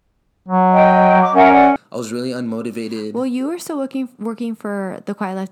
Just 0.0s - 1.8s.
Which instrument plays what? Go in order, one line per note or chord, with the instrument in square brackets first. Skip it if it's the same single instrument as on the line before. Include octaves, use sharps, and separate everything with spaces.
[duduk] F#3
[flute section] D#5 G5
D6
[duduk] C#4 [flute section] A#4 E5 F#5
[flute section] D5 F#5